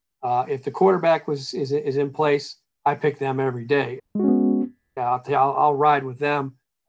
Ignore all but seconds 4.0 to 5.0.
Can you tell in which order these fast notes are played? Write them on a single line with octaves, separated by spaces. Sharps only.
G#3 F#4 C#4 B3